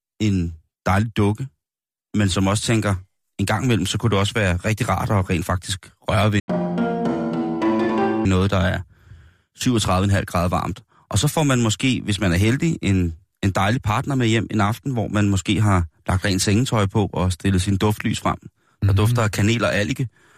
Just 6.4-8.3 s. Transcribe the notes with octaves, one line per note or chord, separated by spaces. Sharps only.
F2
A#3
E2
E2
A2 E4
F4
A2
G4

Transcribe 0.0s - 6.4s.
en dejlig dukke, men som også tænker, en gang imellem, så kunne det også være rigtig rart at rent faktisk røre ved